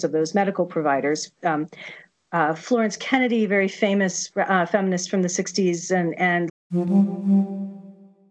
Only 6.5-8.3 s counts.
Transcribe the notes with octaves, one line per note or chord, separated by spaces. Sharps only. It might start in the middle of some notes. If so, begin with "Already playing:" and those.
F3
G3
G3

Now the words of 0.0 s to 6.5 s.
of those medical providers. Um, uh, Florence Kennedy, very famous uh, feminist from the 60s and, and